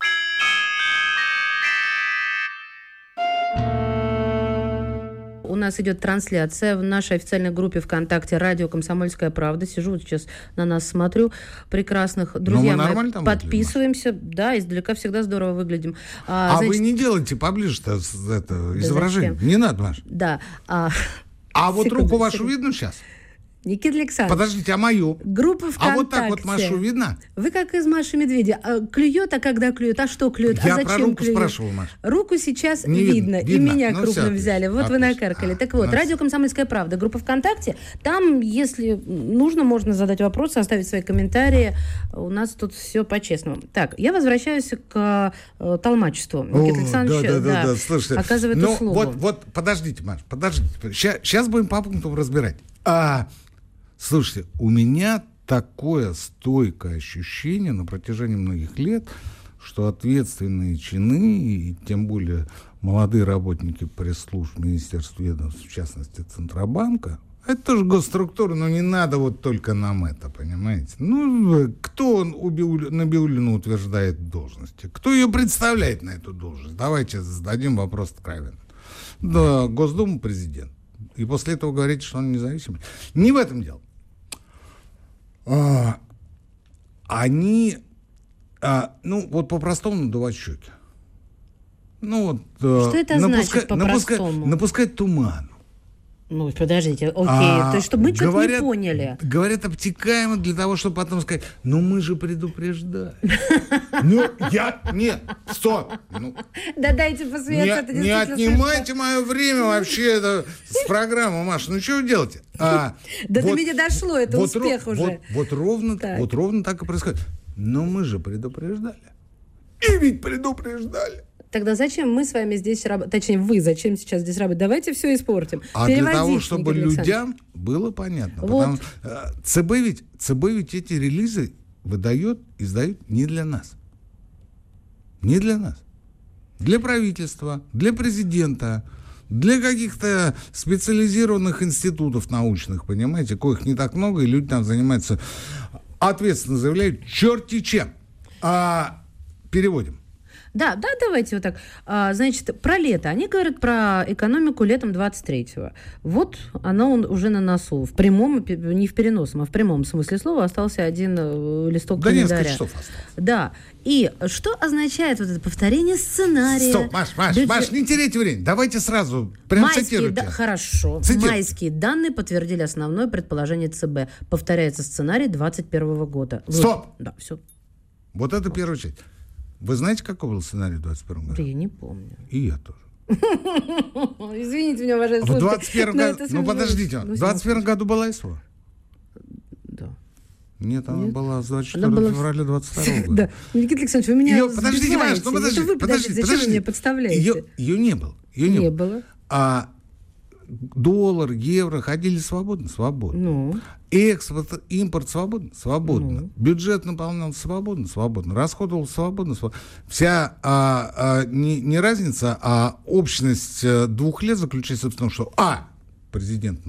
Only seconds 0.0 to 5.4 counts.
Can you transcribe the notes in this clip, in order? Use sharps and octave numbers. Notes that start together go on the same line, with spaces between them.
E6 G#6 C7 D7 F#7
D#6 E6 C#7 D#7 E7 G7
G6 F#7
D6 A#6
A6 B6 C7 D7 E7
F5
D2 A#2 A3 A#3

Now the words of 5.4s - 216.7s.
у нас идет трансляция в нашей официальной группе ВКонтакте «Радио Комсомольская правда». Сижу вот сейчас на нас смотрю. Прекрасных. Ну, Друзья мои, подписываемся. Выглядим, да, издалека всегда здорово выглядим. А, а значит... вы не делайте поближе-то это изображение. Да не надо, Маш. Да. А, а вот руку вашу видно сейчас? Никита Александрович. Подождите, а мою? Группа ВКонтакте. А вот так вот Машу видно? Вы как из Маши Медведя. А, клюет, а когда клюет? А что клюет? Я а зачем про руку клюет? спрашивал, Маша. Руку сейчас Не видно. видно. И меня ну, крупно взяли. Вот отлично. вы накаркали. Так вот, радио «Комсомольская правда». Группа ВКонтакте. Там, если нужно, можно задать вопросы, оставить свои комментарии. У нас тут все по-честному. Так, я возвращаюсь к э, толмачеству. Никита Александрович, да, да, да, да. Слушайте, оказывает ну, услугу. Вот, вот, подождите, Маш, подождите. Сейчас, сейчас будем по пунктам разбирать. А, Слушайте, у меня такое стойкое ощущение на протяжении многих лет, что ответственные чины, и тем более молодые работники пресс-служб Министерств ведомств, в частности Центробанка, это тоже госструктура, но не надо вот только нам это, понимаете? Ну, кто он у Биули, Набиулина утверждает должности? Кто ее представляет на эту должность? Давайте зададим вопрос откровенно. Да, Госдума президент. И после этого говорите, что он независимый. Не в этом дело. А, они, а, ну, вот по-простому надувать щеки. Ну, вот, а, Что это напуска, значит по-простому? Напускать, напускать туман. Ну, подождите, окей. А, То есть, чтобы мы что-то не поняли. Говорят обтекаемо для того, чтобы потом сказать, ну мы же предупреждали. Ну, я... Нет, стоп. Ну, да дайте посмеяться. Не, отнимайте мое время вообще это, с программы, Маша. Ну, что вы делаете? А, да до меня дошло, это успех уже. Вот ровно вот ровно так и происходит. Но мы же предупреждали. И ведь предупреждали. Тогда зачем мы с вами здесь работаем? Точнее, вы зачем сейчас здесь работаете? Давайте все испортим. А для того, чтобы людям было понятно. Вот. Потому, э, ЦБ, ведь, ЦБ ведь эти релизы выдает, издает не для нас. Не для нас. Для правительства, для президента, для каких-то специализированных институтов научных, понимаете, коих не так много, и люди там занимаются, ответственно заявляют, черти чем. А, переводим. Да, да, давайте вот так. А, значит, про лето. Они говорят про экономику летом 23-го. Вот оно уже на носу. В прямом, не в переносном, а в прямом смысле слова остался один э, листок да календаря. несколько часов осталось. Да. И что означает вот это повторение сценария? Стоп, Маш, Маш, бюджет... Маш, не теряйте время. Давайте сразу прям Майские цитируйте. Да, хорошо. Цитируйте. Майские данные подтвердили основное предположение ЦБ. Повторяется сценарий 21 года. Стоп! Да, все. Вот это первая часть. Вы знаете, какой был сценарий в 21 году? Я не помню. И я тоже. Извините меня, уважаемые В 21 году... Ну, подождите, в 21 году была СВО? Да. Нет, она Нет? была с 24 она была... февраля 22 года. Да. Никита Александрович, вы меня ее, Подождите, Маш, ну подождите, вы, подождите, подождите. Зачем вы меня подставляете? Ее, ее не было. Ее не, не было. было. А доллар, евро ходили свободно, свободно. Ну. Экспорт, импорт свободно, свободно. Ну. Бюджет наполнялся свободно, свободно. Расходовался свободно, свободно. Вся а, а, не, не разница, а общность э, двух лет заключается в том, что А. Президент у